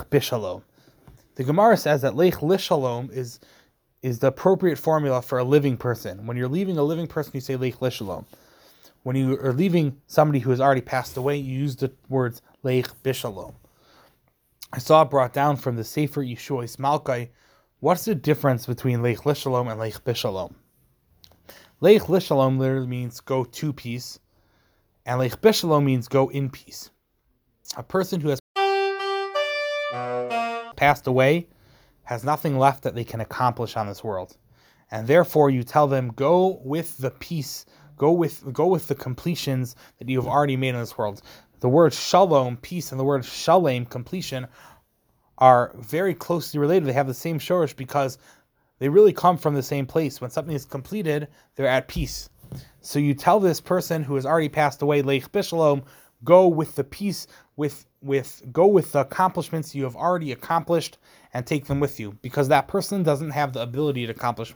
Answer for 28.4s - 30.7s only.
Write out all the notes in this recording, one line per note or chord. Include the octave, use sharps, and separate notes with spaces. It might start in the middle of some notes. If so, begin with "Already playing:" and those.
G4
G4
D5
B2
A#3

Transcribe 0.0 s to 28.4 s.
bishalom. The Gemara says that leich lishalom is is the appropriate formula for a living person. When you're leaving a living person, you say leich lishalom. When you are leaving somebody who has already passed away, you use the words leich bishalom. I saw it brought down from the Sefer Yeshuos Malko. What's the difference between leich lishalom and leich bishalom? Leich lishalom literally means go to peace and Leich Bishalom means go in peace. A person who has